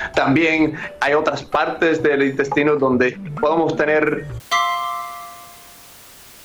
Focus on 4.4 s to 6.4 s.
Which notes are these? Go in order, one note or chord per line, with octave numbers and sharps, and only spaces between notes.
F5 C6 D6 E6 B6 C7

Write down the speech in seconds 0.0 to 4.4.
También hay otras partes del intestino donde podemos tener